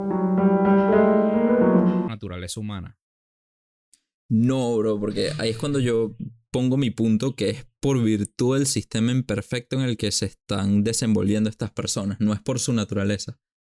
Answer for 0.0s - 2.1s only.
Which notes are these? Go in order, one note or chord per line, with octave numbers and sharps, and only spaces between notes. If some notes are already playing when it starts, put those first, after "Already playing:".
Already playing: G3
F#3
G3
G3
A3
G#3
A#3
B3
F#3
F3